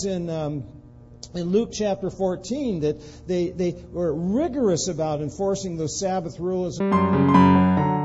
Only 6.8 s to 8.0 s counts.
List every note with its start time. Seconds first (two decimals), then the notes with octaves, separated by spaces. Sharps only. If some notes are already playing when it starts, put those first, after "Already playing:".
Already playing: G3
6.91 F#2 C6
7.13 C#3
7.29 C6
7.34 F#2 B5
7.55 F#3
7.77 D3 A#5